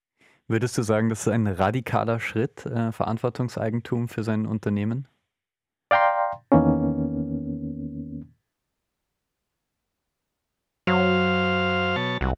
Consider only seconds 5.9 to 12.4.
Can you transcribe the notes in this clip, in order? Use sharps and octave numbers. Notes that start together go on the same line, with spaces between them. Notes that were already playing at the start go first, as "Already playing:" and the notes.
D5 F5 G5 A#5 C6
E2 D#3 A#3 B3 C#4
F#2 F#3 C5 F5
B2 C#5 A5
C2 F#3